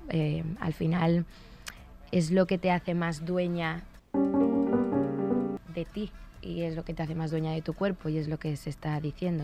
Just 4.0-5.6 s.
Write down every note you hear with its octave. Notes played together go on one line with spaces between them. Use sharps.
G3 C#4
C#4
A#3
C#4
G3
B3
C#3 C#4
G3
B3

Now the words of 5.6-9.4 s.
de ti y es lo que te hace más dueña de tu cuerpo y es lo que se está diciendo.